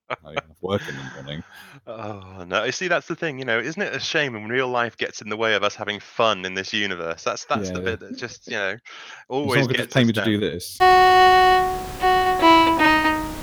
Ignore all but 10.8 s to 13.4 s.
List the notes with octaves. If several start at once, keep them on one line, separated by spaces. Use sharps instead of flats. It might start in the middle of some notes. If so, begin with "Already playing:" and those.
Already playing: F#4
F#4
E4
D#4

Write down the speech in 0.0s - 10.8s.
Work in the morning. Oh no! You see, that's the thing, you know, isn't it a shame when real life gets in the way of us having fun in this universe? That's that's the Yeah. bit that just, you know, always gets pay me to do this.